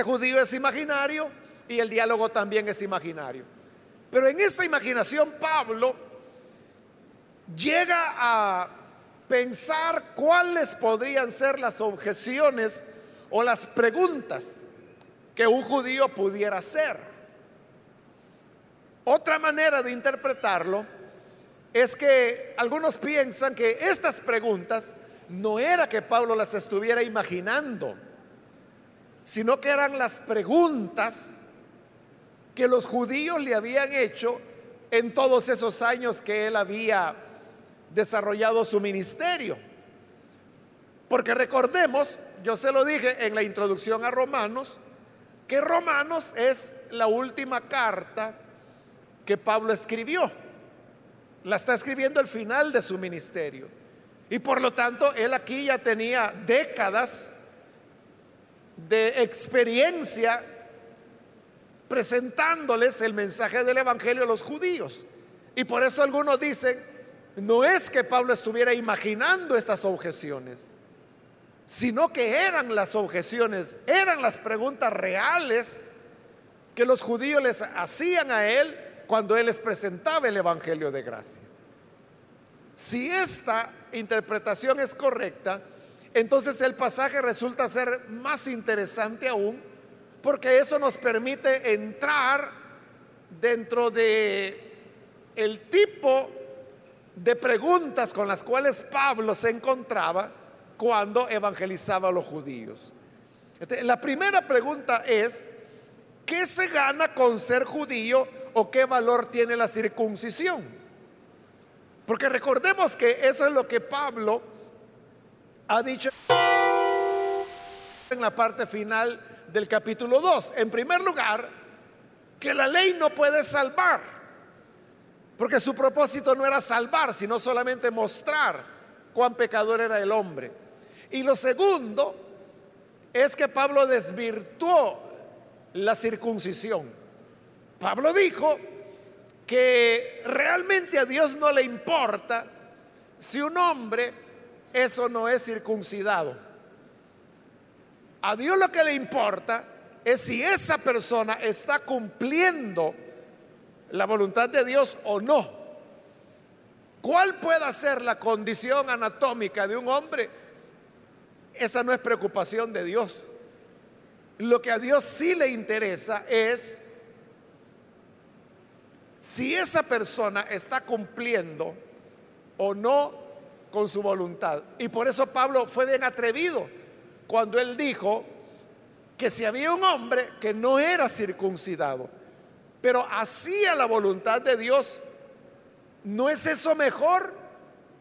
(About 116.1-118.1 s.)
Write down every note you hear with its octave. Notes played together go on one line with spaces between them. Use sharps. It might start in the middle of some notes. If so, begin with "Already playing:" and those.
F4 G4 A#4 B4